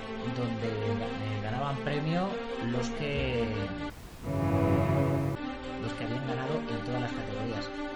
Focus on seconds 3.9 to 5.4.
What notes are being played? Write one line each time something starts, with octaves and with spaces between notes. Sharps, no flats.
G#1 F#2 C#3 E3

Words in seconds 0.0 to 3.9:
donde ganaban premio los que